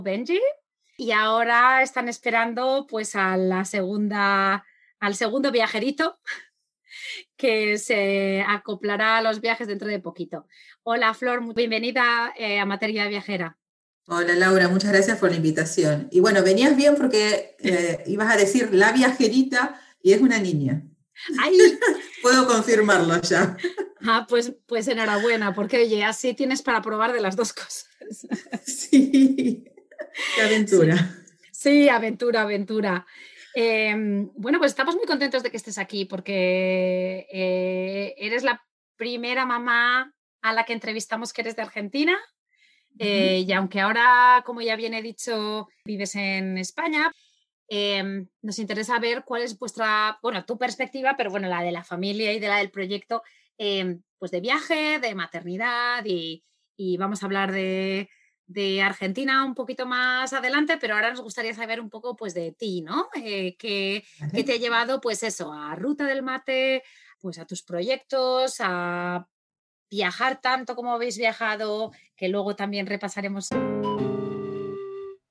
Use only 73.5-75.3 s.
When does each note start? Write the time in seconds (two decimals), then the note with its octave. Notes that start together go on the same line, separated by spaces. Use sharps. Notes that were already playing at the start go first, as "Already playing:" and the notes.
73.51 G#2 D3 G#3 C4 C5
73.84 B5
73.98 C3 G4